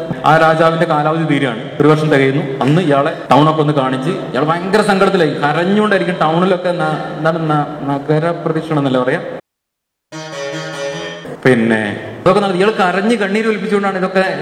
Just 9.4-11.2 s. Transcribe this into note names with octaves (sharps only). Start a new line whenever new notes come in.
D#3 D#4
C#3 C#4
D#3 D#4
C#3 C#4
E2 E3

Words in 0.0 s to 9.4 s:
ആ രാജാവിന്റെ കാലാവധി തീരുകയാണ്. ഒരു വർഷം തികയുന്നു. അന്ന് ഇയാളെ ടൗണൊക്കെ ഒന്ന് കാണിച്ച് ഇയാൾ ഭയങ്കര സങ്കടത്തിലായി. കരഞ്ഞുകൊണ്ടായിരിക്കും ടൗണിലൊക്കെ എന്താണ് നഗര പ്രതീക്ഷണം എന്നല്ല പറയാ?